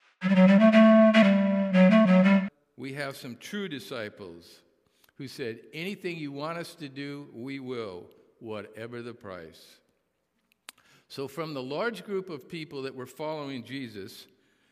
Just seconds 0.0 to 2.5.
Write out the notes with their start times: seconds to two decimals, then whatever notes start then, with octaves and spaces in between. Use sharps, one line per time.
0.23 F#3
0.29 G3
0.35 F#3
0.48 G3
0.59 A3
0.73 A3
1.14 A3
1.24 G3
1.73 F#3
1.90 A3
2.07 F#3
2.24 G3